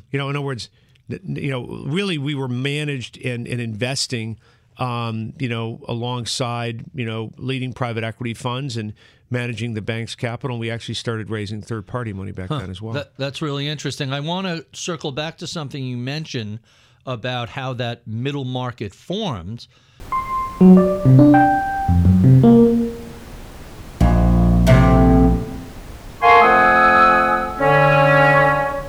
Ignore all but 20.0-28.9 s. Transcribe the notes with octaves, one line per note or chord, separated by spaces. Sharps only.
C6
F#3
D5
C3
D4
G5
F2
F#2
C3
A#3
A#1 F2
A2 C3
A4 A#4 F5 G#5 C6 C#6
F2 A3 F#5 G#5 D#6 E6
D3 C#4